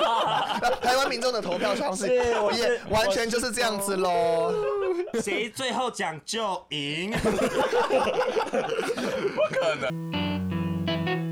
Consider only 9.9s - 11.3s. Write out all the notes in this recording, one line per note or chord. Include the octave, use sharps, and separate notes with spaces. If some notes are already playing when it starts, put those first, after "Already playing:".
Already playing: E3
F#2 D4
E3
E3 E4
F#4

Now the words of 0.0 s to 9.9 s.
台湾民众的投票方式也完全就是这样子喽。谁最后讲就赢？不可能！